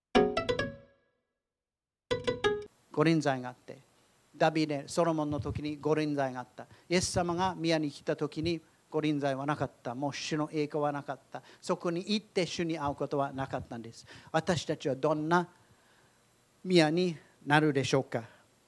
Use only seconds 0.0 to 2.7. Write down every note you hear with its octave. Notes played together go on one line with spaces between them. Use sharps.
C#3 F#3 B3 C#5
E5
B4
C#5
B4
B4
G#4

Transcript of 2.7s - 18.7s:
五輪剤があってダビデソロモンの時に五輪剤があった。イエス様が宮に来た時に五輪剤はなかった。もう主の栄光はなかった。そこに行って主に会うことはなかったんです。私たちはどんな宮になるでしょうか？